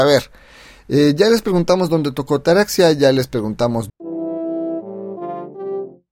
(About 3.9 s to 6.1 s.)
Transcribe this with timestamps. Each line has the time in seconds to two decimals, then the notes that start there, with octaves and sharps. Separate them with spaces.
4.01 G2 E3 F3 E4
4.40 F2 E3 G3
4.79 A2 G3
5.17 D2 D3 F3 G3 F4
5.55 D2 C3 F3 G3 G4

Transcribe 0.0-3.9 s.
ver. Eh, ya les preguntamos dónde tocó Taraxia, ya les preguntamos